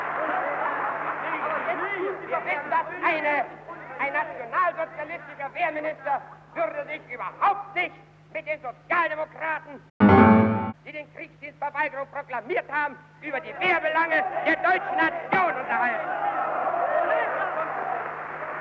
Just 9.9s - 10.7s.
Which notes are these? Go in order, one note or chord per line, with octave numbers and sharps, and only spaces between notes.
G#2
G2
A2